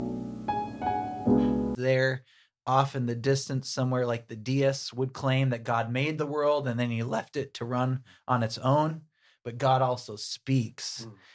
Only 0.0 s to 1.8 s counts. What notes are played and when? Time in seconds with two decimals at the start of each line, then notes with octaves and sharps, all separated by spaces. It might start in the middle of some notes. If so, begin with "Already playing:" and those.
Already playing: B1 B2 A3 D4
0.48 G#5
0.82 F#5
0.86 G#5
1.25 C#2 B2 G#3 B3 D4